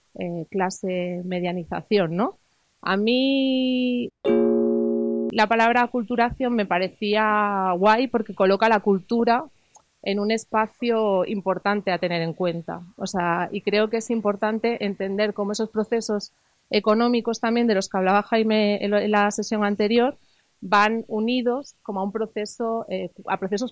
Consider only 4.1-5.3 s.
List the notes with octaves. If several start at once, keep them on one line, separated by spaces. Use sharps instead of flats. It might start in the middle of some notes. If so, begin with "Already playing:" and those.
A#3 F4 G#4 C#5